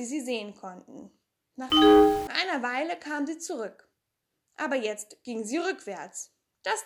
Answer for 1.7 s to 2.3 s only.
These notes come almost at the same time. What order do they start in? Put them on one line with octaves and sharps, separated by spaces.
D#4 G5 G#4